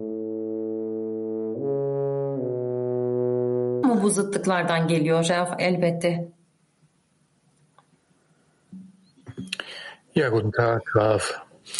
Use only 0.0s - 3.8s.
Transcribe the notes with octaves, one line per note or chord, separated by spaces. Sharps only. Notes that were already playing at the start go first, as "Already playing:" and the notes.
Already playing: A2
C#3
B2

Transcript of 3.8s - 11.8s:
mı bu zıtlıklardan geliyor? Elbette. Ja, guten Tag, Graf.